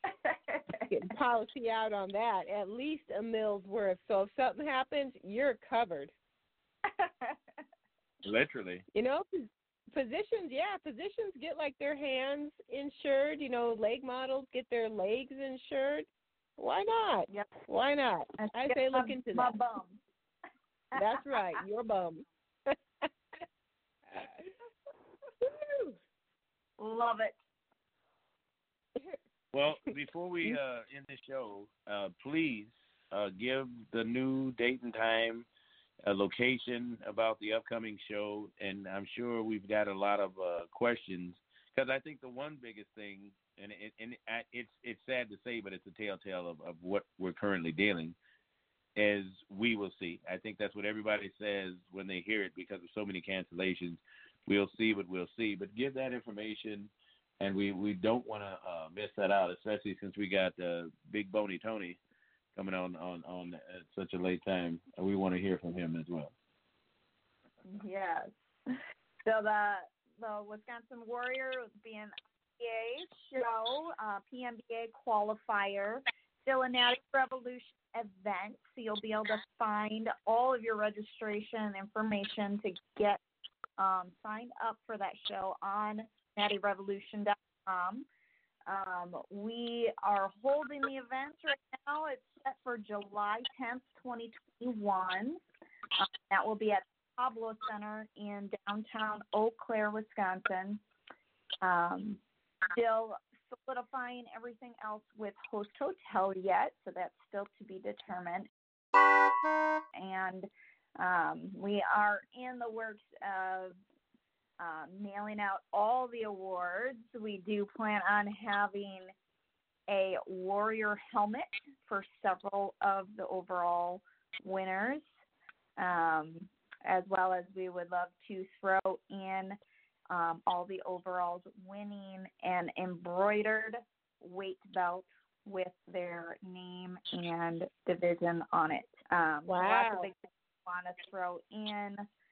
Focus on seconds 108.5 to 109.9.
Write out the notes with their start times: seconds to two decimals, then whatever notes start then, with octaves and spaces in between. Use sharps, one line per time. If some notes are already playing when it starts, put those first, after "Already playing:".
108.94 D4 G4 B4 B5 C#6 B6
109.44 D#4